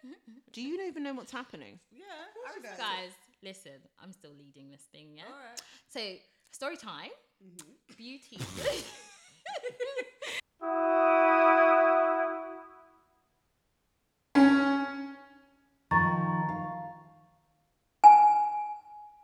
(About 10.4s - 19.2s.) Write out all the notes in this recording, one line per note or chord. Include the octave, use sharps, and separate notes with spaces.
E4 F#4 D#6
C#4
D#3 F3 F4 A#5 C#6 A6
F5
G#5